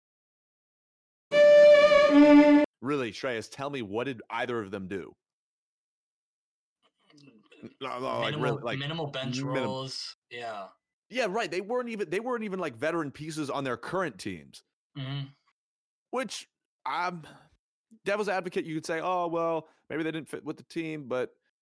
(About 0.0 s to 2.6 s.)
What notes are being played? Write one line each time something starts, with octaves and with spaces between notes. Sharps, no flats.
D5
D4